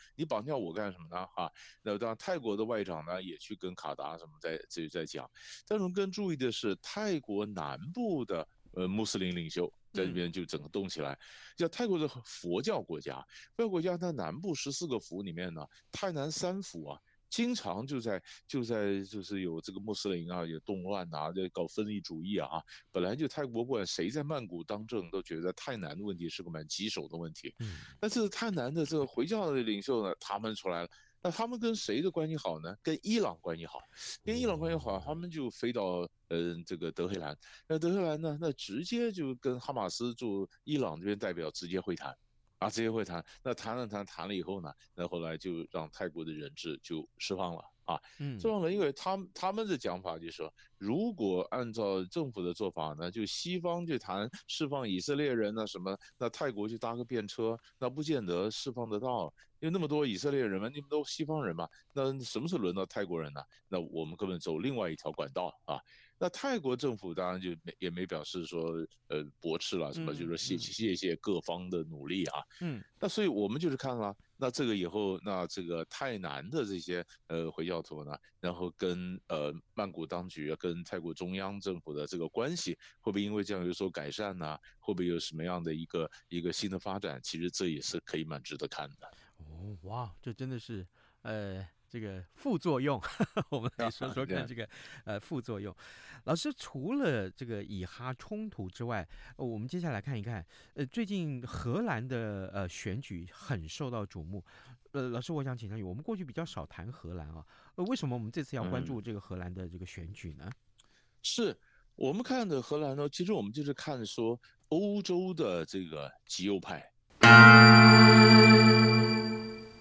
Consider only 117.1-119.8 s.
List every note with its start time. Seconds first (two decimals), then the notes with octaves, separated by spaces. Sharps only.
117.23 A#2 A3 D7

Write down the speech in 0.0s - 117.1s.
你绑架我干什么呢？哈，那当然泰国的外长呢也去跟卡达什么在这在讲。但是我们更注意的是，泰国南部的呃穆斯林领袖在这边就整个动起来。像泰国的佛教国家，佛教国家它南部十四个府里面呢，泰南三府啊。经常就在就在就是有这个穆斯林啊，有动乱啊，在搞分离主义啊。本来就泰国不管谁在曼谷当政，都觉得泰南的问题是个蛮棘手的问题。嗯，但是泰南的这个回教的领袖呢，他们出来了。那他们跟谁的关系好呢？跟伊朗关系好，跟伊朗关系好，他们就飞到嗯、呃、这个德黑兰。那德黑兰呢，那直接就跟哈马斯驻伊朗这边代表直接会谈。啊，直接会谈，那谈了谈，谈了以后呢，那后来就让泰国的人质就释放了啊，嗯，释放了，因为他们他们的讲法就是说，如果按照政府的做法呢，就西方去谈释放以色列人呢什么，那泰国去搭个便车，那不见得释放得到。因为那么多以色列人嘛，你们都西方人嘛，那什么时候轮到泰国人呢？那我们根本走另外一条管道啊。那泰国政府当然就没也没表示说呃驳斥了什么，就是说谢谢谢各方的努力啊。嗯。那所以我们就是看了，那这个以后，那这个泰南的这些呃回教徒呢，然后跟呃曼谷当局跟泰国中央政府的这个关系，会不会因为这样有所改善呢？会不会有什么样的一个一个新的发展？其实这也是可以蛮值得看的。哦，哇，这真的是，呃，这个副作用，我们来说说看这个，呃，副作用。老师，除了这个以哈冲突之外，呃，我们接下来看一看，呃，最近荷兰的呃选举很受到瞩目。呃，老师，我想请教你，我们过去比较少谈荷兰啊，呃，为什么我们这次要关注这个荷兰的这个选举呢？嗯，是我们看的荷兰呢，其实我们就是看说欧洲的这个极右派。